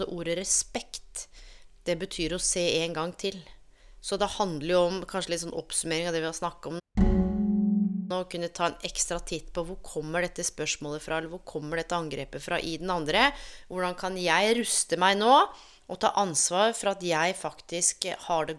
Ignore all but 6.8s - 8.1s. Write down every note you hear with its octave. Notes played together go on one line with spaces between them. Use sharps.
F#3 G#3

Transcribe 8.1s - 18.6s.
nå. Å Kunne ta en ekstra titt på hvor kommer dette spørsmålet fra, eller hvor kommer dette angrepet fra i den andre. Hvordan kan jeg ruste meg nå og ta ansvar for at jeg faktisk har det